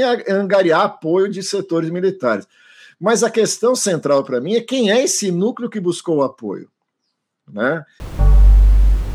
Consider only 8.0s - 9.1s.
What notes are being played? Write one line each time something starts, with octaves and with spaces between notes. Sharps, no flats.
G1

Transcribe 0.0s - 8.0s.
angariar apoio de setores militares. Mas a questão central para mim é quem é esse núcleo que buscou o apoio. Né?